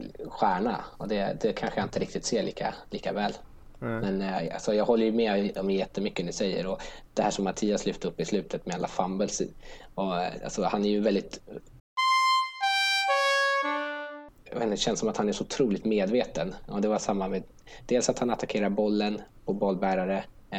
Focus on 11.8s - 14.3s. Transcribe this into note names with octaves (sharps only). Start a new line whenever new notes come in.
C6
G5
C#5
D4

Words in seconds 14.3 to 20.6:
det känns som att han är så otroligt medveten. Och det var samma med dels att han attackerar bollen och bollbärare Eh,